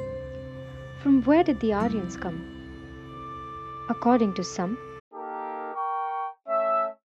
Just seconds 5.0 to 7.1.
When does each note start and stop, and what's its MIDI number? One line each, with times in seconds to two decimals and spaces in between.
5.14 5.72 58
5.14 5.72 63
5.14 5.72 67
5.14 5.72 69
5.14 5.72 70
5.74 6.28 70
5.74 6.28 79
5.74 6.28 85
6.48 6.87 57
6.48 6.87 61
6.48 6.87 76